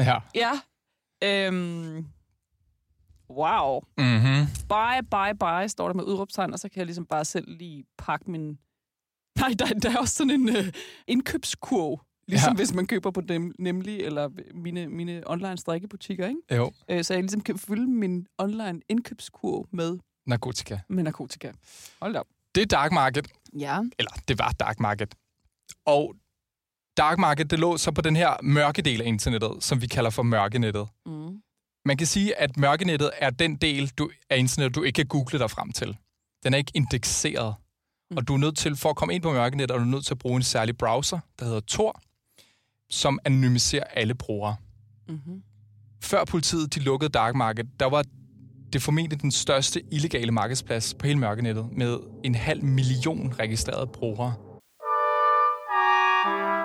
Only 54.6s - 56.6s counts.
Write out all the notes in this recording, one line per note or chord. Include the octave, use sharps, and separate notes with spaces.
A4 B4 D5
F#4 G#5 A#5 D6
G3 E4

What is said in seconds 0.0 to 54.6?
Ja. Ja. Øhm, wow. Mm-hmm. Bye, bye, bye, står der med udråbstegn, og så kan jeg ligesom bare selv lige pakke min... Nej, der, der er også sådan en øh, indkøbskurv, ligesom ja. Hvis man køber på dem, nemlig, eller mine, mine online strikkebutikker, ikke? Jo, Øh, så jeg ligesom kan fylde min online indkøbskurv med, narkotika. med narkotika. Hold op. Det er Dark Market, Ja. eller det var Dark Market. Og Dark Market, det lå så på den her mørke del af internettet, som vi kalder for mørkenettet. Mm. Man kan sige, at mørkenettet er den del du, af internettet, du ikke kan google dig frem til. Den er ikke indekseret. Mm. Og du er nødt til, for at komme ind på mørkenet, er du nødt til at bruge en særlig browser, der hedder Tor, som anonymiserer alle brugere. Mm-hmm. Før politiet de lukkede dark market, der var det formentlig den største illegale markedsplads på hele mørkenettet, med en halv million registrerede brugere,